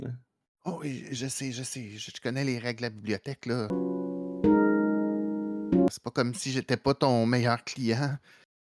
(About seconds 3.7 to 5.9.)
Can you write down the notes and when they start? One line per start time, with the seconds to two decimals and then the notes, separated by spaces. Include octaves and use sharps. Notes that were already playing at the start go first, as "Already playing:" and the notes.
Already playing: F#3 C#4 F4 B4
4.44 G#3 D#4 A#4
5.72 F#3 C#4 F4